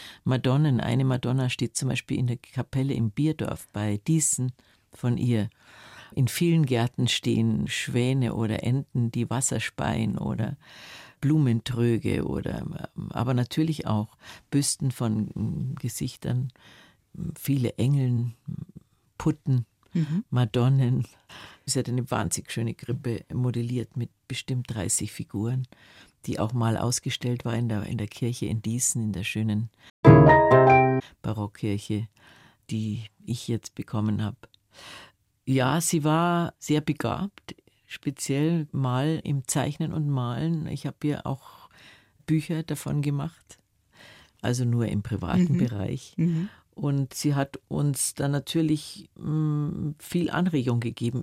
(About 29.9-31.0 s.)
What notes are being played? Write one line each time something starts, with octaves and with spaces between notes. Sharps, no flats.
D#2 C#3 E4 G#4 A#4 C#5
D#5 A#5 A#6
C3 C4
G5 D7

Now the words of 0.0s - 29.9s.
Madonnen. Eine Madonna steht zum Beispiel in der Kapelle im Bierdorf bei Diesen von ihr. In vielen Gärten stehen Schwäne oder Enten, die Wasser speien oder Blumentröge oder aber natürlich auch Büsten von Gesichtern, viele Engeln, Putten mhm. Madonnen. Sie hat eine wahnsinnig schöne Krippe modelliert mit bestimmt 30 Figuren, die auch mal ausgestellt war in der, in der Kirche in Diesen, in der schönen